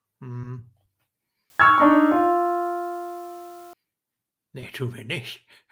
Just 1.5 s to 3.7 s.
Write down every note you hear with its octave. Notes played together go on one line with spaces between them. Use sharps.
C#6 E6 F6 G#6
D4 D#4 C#6
F4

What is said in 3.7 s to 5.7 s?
Nee, tun wir nicht.